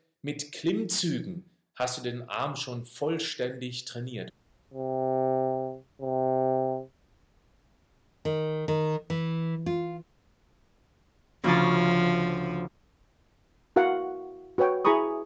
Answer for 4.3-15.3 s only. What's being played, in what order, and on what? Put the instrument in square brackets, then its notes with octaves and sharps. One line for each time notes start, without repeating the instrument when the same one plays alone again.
[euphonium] C3
C3
[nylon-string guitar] D#3
D#3
E3
F4
[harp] D2 C#3 A5 [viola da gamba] F3
[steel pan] E4 F#4 A#4 F5 F#5
F#4 B4 C#5 G5
E4 G#4 A#5 B5 C#6 D#6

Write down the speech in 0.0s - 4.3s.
mit Klimmzügen hast du den Arm schon vollständig trainiert.